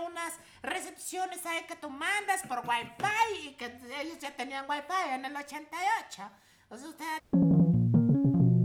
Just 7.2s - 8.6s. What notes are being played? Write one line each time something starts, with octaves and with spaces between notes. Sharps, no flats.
F3 C#4
E3
D#3 F3
E3
A#2
D#3 A#3
C#3
C#4
C3
F3
B2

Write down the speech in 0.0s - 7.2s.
unas recepciones ahí que tú mandas por Wi-Fi y que ellos ya tenían Wi-Fi en el 88. O sea, usted ha